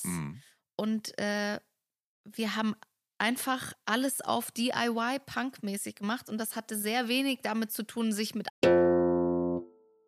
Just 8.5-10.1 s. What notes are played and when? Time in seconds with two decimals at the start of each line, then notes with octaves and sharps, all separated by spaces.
8.63 F2